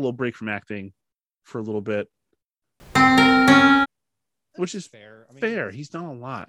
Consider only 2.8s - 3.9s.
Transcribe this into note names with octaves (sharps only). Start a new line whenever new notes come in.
C4
A#4
C#4